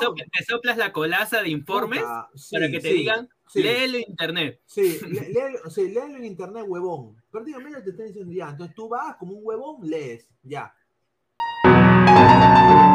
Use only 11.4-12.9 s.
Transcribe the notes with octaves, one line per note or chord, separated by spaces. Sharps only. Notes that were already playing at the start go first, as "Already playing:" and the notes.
Already playing: A#5
E2 B2 F#3
G#5
C#2 B2 F#3 A5
A#5
A5
A5
D3 F#3 A5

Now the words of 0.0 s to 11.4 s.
soplas la colaza de informes sí, para que te sí, digan, sí. léelo en internet. Sí, lé- léelo, léelo en internet, huevón. Prácticamente te están diciendo ya. Entonces tú vas como un huevón, lees, ya.